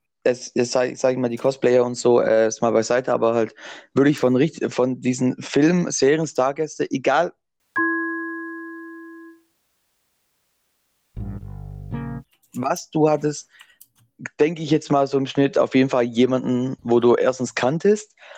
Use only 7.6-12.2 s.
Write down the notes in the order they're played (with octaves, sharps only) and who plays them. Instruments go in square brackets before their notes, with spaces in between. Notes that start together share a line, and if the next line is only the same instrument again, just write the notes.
[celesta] E4 C6 G#6
[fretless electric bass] A1 G2
G1
A#1 C#3 A#3